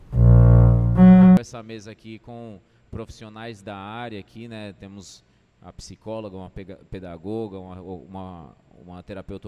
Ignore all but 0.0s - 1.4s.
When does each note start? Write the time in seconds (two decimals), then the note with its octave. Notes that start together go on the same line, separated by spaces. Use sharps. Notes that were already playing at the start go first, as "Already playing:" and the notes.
0.16 A#1
0.96 F#3